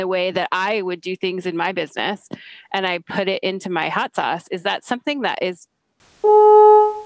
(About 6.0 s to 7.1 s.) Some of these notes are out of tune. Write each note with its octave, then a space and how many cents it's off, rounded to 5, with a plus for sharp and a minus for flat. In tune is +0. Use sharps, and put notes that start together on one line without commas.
G#4 +35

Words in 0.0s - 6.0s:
the way that I would do things in my business and I put it into my hot sauce, is that something that is